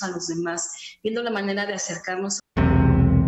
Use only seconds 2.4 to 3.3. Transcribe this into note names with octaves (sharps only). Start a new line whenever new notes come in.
E1 B1 C3